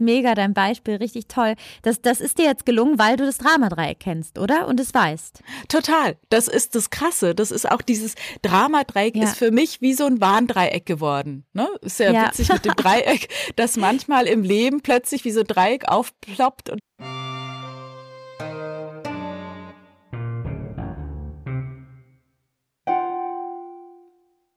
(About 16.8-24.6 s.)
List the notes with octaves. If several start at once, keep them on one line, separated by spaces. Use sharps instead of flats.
C3 F5 D6
C5
D#3
F#2 G#3 D4
A#2
D1 C#3
A1 F#2
D2
C3
F4 F#5 G5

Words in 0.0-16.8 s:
mega dein Beispiel, richtig toll. Das, das ist dir jetzt gelungen, weil du das Dramadreieck kennst, oder? Und es weißt. Total. Das ist das Krasse. Das ist auch dieses Dramadreieck ja. ist für mich wie so ein Warndreieck geworden. Ne? Ist ja, ja. witzig mit dem Dreieck, dass manchmal im Leben plötzlich wie so ein Dreieck aufploppt und